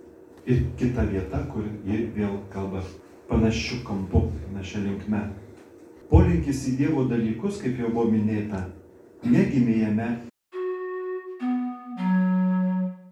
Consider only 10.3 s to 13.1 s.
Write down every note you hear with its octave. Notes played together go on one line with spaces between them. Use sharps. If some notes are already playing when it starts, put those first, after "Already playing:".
F#4
B3
F#3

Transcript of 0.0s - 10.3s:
Ir kita vieta, kur ji vėl kalba panašių kampų, panašia linkme. Polinkis į Dievo dalykus, kaip jau buvo minėta, negimė jame